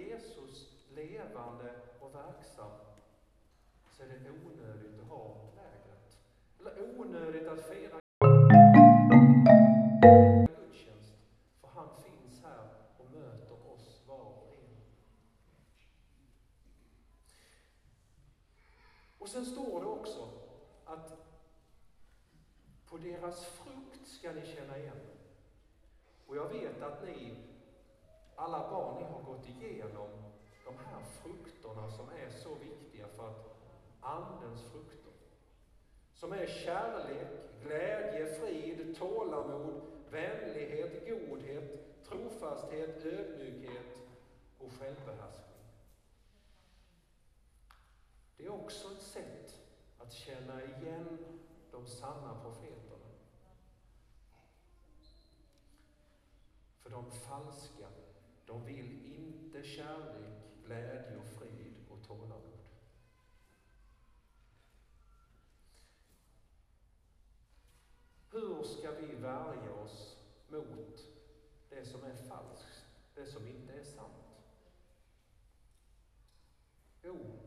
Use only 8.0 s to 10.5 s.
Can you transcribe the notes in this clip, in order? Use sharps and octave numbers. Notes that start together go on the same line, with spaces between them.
A#2 D3
G#3 F5
A#3 D4 F5
C#3 A#3 B3
A3 D#5 E5
G2 A#3 A#4 B4 F5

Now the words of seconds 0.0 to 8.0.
Jesus levande och verksam så är det onödigt att ha lägret. Eller onödigt att fira